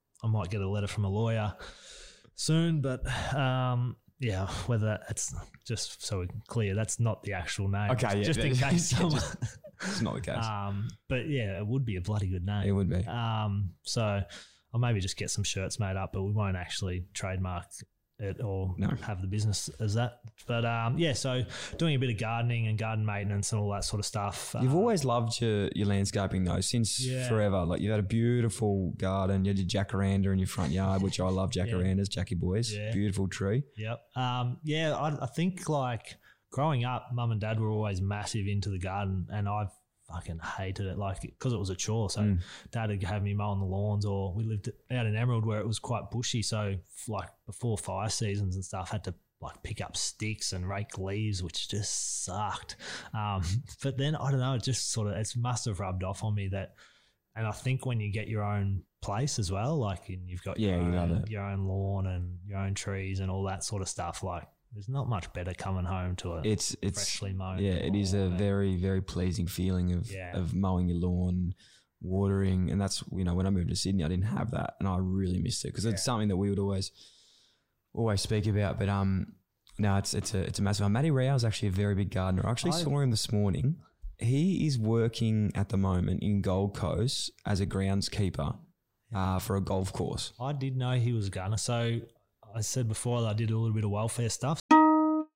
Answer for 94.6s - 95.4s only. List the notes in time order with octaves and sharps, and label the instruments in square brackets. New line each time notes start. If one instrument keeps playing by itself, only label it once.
[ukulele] D#4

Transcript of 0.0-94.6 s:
I might get a letter from a lawyer soon, but um, yeah, whether it's just so clear, that's not the actual name. Okay, yeah, just in case someone. It's not the case. um, but yeah, it would be a bloody good name. it would be. Um, so I'll maybe just get some shirts made up, but we won't actually trademark it or No. have the business as that. But um, yeah, so doing a bit of gardening and garden maintenance and all that sort of stuff. You've Uh, always loved your, your landscaping though, since Yeah. forever. Like you had a beautiful garden. You had your jacaranda in your front yard, which I love jacarandas, Jackie boys. Yeah. Beautiful tree. Yep. Um, yeah, I, I think like growing up, mum and dad were always massive into the garden, and I fucking hated it, like because it was a chore. So Mm. dad would have me mowing the lawns, or we lived out in Emerald where it was quite bushy. So like before fire seasons and stuff, had to like pick up sticks and rake leaves, which just sucked. Um, but then I don't know, it just sort of it must have rubbed off on me that. And I think when you get your own place as well, like and you've got Yeah, your, you own, your own lawn and your own trees and all that sort of stuff, like there's not much better coming home to it. It's it's freshly mown. yeah, it is a very very pleasing feeling of Yeah. of mowing your lawn, watering, and that's you know when I moved to Sydney, I didn't have that, and I really missed it because it's something that we would always always speak about. But um, no, it's it's a it's a massive. one. Matty Rowell is actually a very big gardener. I actually I- saw him this morning. He is working at the moment in Gold Coast as a groundskeeper uh, for a golf course. I did know he was a gunner. So I said before that I did a little bit of welfare stuff.